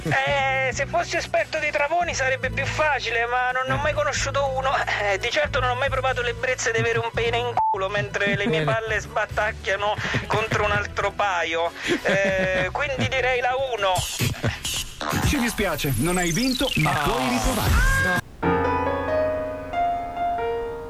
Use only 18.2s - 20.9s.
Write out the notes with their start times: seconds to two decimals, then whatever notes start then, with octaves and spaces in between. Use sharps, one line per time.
18.43 F2 C#3 F3 A#4
18.64 B4
18.86 C#5
19.08 D#5
19.73 F5
20.16 F5
20.38 A#4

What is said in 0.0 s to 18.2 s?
Eh, se fossi esperto di travoni sarebbe più facile, ma non ho mai conosciuto uno. Eh, di certo non ho mai provato l'ebbrezza di avere un pene in culo mentre le mie palle sbattacchiano contro un altro paio. Eh, quindi direi la 1. Ci dispiace, non hai vinto, ma puoi riprovare.